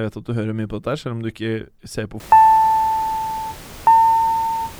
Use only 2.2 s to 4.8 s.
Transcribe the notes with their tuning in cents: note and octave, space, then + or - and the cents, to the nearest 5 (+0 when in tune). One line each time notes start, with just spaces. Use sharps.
A5 +5
A5 +45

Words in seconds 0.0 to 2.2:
Jeg vet at du hører mye på dette, her selv om du ikke ser på